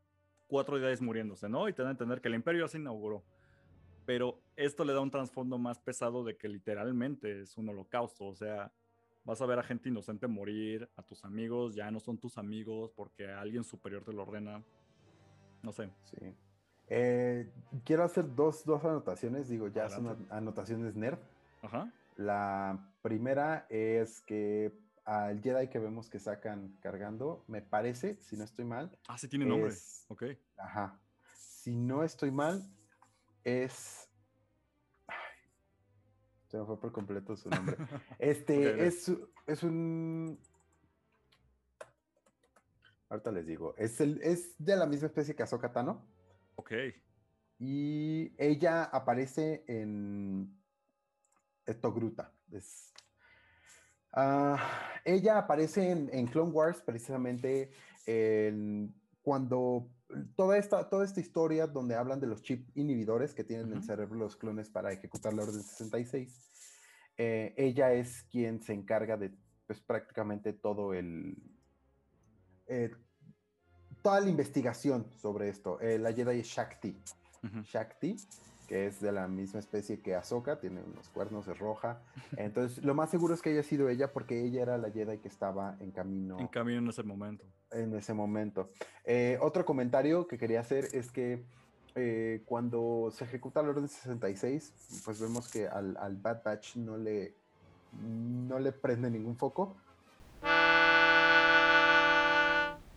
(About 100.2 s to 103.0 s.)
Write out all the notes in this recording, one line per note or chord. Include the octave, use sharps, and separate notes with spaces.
E3 D4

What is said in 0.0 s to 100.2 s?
cuatro Jedi muriéndose, ¿no? Y te dan a entender que el Imperio ya se inauguró. Pero esto le da un trasfondo más pesado de que literalmente es un holocausto. O sea, vas a ver a gente inocente morir, a tus amigos ya no son tus amigos porque alguien superior te lo ordena. No sé. Sí. Eh, quiero hacer dos, dos anotaciones, digo, ya son anotaciones nerd. Ajá. La primera es que al Jedi que vemos que sacan cargando, me parece, si no estoy mal. Ah, sí tiene nombre. Ok. Ajá. Si no estoy mal, es. Ay, se me fue por completo su nombre. Este es, es un Ahorita les digo. Es, el, es de la misma especie que Ahsoka Tano. Ok. Y ella aparece en Etogruta. Es, ah, ella aparece en, Clone Wars precisamente cuando toda esta, toda esta historia donde hablan de los chip inhibidores que tienen en el cerebro los clones para ejecutar la Orden 66, eh, ella es quien se encarga de pues, prácticamente todo el, eh, toda la investigación sobre esto. Eh, la Jedi es Shakti. Shakti, que es de la misma especie que Ahsoka, tiene unos cuernos, de roja. Entonces, lo más seguro es que haya sido ella porque ella era la Jedi que estaba en camino. En camino en ese momento. En ese momento. Eh, otro comentario que quería hacer es que cuando se ejecuta la Orden 66, pues vemos que al, al Bad Batch no le, no le prende ningún foco